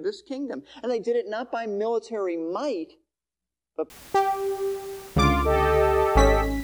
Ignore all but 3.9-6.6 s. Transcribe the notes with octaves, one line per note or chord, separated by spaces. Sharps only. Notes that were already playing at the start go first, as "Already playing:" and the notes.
G4
C#2 D3 F4 D6
G4 A4 D#5
G#1 C#4 B6